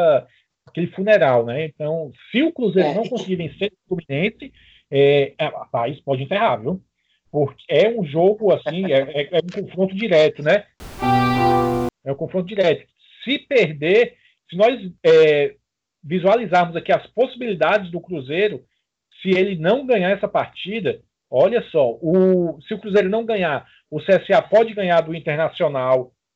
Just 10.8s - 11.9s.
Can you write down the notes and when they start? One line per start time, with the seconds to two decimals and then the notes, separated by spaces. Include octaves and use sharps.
11.02 B2 G4
11.35 B3 F4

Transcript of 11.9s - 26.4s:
É um confronto direto. Se perder, se nós é, visualizarmos aqui as possibilidades do Cruzeiro, se ele não ganhar essa partida, olha só, o, se o Cruzeiro não ganhar, o CSA pode ganhar do Internacional